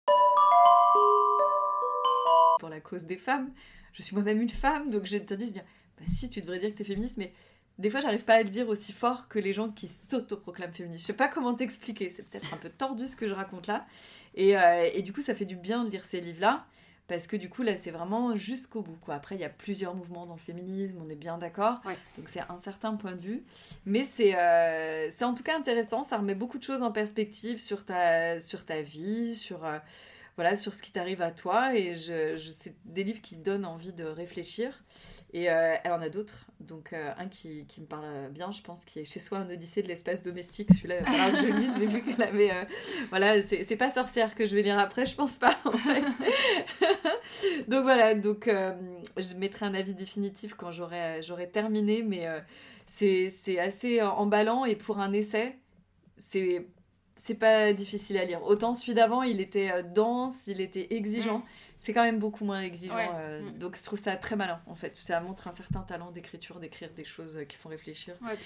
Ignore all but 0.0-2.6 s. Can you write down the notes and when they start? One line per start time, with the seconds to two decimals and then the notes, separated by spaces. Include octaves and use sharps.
0.08 D5 B5
0.37 D6
0.51 F5
0.65 C6
0.95 G#4
1.39 D5
1.82 B4
2.05 C6
2.25 E5 B5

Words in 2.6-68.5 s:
pour la cause des femmes. Je suis moi-même une femme, donc j'ai tendance à dire, bah si, tu devrais dire que t'es féministe, mais des fois j'arrive pas à le dire aussi fort que les gens qui s'autoproclament féministes. Je sais pas comment t'expliquer, c'est peut-être un peu tordu ce que je raconte là. Et, euh, et du coup, ça fait du bien de lire ces livres-là. Parce que du coup, là, c'est vraiment jusqu'au bout. Quoi. Après, il y a plusieurs mouvements dans le féminisme, on est bien d'accord. Ouais. Donc, c'est un certain point de vue. Mais c'est euh, c'est en tout cas intéressant. Ça remet beaucoup de choses en perspective sur ta, sur ta vie, sur, euh, voilà, sur ce qui t'arrive à toi. Et je, je, c'est des livres qui donnent envie de réfléchir. Et euh, elle en a d'autres. Donc, euh, un qui, qui me parle bien, je pense, qui est Chez soi, un odyssée de l'espace domestique. Celui-là, je. J'ai vu qu'elle avait. euh, voilà, c'est pas sorcière que je vais lire après, je pense pas, donc voilà, donc euh, je mettrai un avis définitif quand j'aurai terminé, mais c'est assez emballant et pour un essai, c'est c'est pas difficile à lire. Autant celui d'avant, il était dense, il était exigeant. Mm. C'est quand même beaucoup moins exigeant. Ouais. euh, Mm. Donc je trouve ça très malin, en fait. Ça montre un certain talent d'écriture, d'écrire des choses euh, qui font réfléchir, Ouais, puis